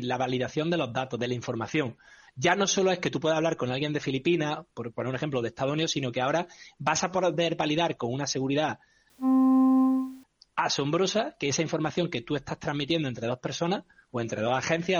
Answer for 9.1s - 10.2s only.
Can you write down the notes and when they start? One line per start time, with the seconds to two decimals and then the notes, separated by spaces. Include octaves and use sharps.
9.21 C4